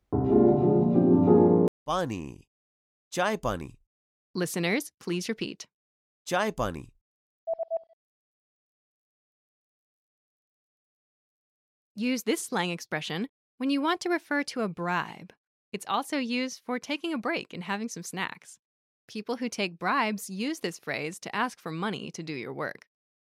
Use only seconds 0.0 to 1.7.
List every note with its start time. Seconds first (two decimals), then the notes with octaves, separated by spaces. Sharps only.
0.13 C2
0.29 A#2 G#3 D4 F4
0.46 D3
0.62 F3 G#3
0.78 A#2
0.94 F3 C4 G4
1.11 G2
1.27 F3 A#3 F4 G#4